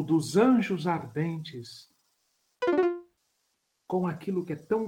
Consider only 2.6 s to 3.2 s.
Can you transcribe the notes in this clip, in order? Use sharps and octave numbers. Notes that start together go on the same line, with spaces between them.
B4
F4
D4
F#4
F4